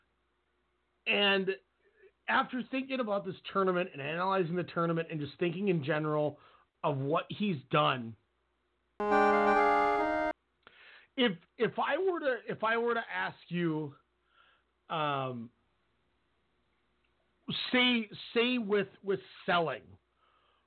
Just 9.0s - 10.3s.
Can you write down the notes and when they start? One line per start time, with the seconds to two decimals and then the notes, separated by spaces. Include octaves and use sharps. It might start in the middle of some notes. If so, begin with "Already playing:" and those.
Already playing: G#3
9.11 D4 G5
9.33 F5
9.46 G5
9.55 G#4 F5
9.98 D#4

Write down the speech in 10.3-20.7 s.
if if I were to if I were to ask you, um, say say with with selling,